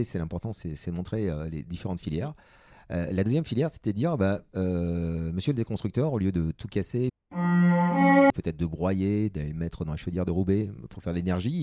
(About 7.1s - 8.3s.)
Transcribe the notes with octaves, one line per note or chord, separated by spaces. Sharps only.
F3
C#4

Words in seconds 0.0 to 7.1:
C'est l'important, c'est montrer les différentes filières. La deuxième filière, c'était de dire, bah, monsieur le déconstructeur, au lieu de tout casser,